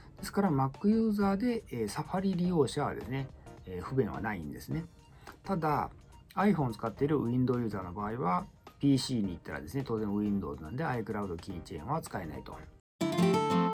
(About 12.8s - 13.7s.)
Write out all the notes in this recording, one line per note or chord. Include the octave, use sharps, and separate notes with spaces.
D3 E4
F4
F3 A3 C4 G4
D3 A4
F3 A3 C4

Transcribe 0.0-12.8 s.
ですから Mac ユーザーで、えー Safari 利用者はですね、え不便はないんですね。ただ、iPhone 使っている Windows ユーザーの場合は、PC に行ったらですね、当然 Windows なんで iCloud キーチェーンは使えないと。